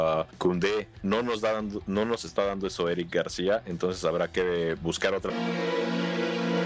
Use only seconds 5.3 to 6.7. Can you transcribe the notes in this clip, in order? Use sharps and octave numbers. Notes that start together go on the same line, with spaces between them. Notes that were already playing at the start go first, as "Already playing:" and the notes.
Already playing: F3 A#3 C#4 E4 A#4
B4